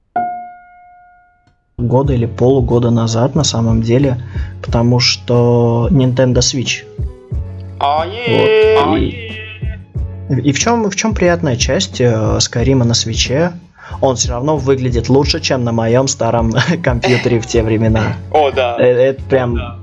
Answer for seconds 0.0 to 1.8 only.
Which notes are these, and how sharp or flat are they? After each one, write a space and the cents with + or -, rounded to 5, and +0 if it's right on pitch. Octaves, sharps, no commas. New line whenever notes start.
F5 +35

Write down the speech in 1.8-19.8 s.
года или полугода назад на самом деле, потому что Nintendo Switch а вот. И, и в чем в чем приятная часть э, Скайрима на свече? Он все равно выглядит лучше, чем на моем старом компьютере в те времена. О, да. Это, это прям,